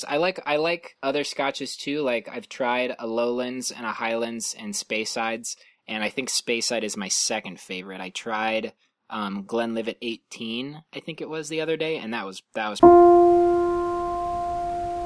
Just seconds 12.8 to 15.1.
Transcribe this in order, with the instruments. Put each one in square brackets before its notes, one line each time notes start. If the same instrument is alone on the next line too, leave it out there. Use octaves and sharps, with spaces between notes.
[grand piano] F4